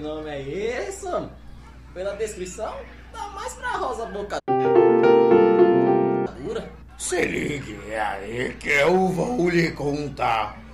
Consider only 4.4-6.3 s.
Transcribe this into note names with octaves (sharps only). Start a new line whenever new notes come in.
C3 G4
A#4
F4 A4
A#3
G4 A#4
G3 F4 A4
F4
C3
G4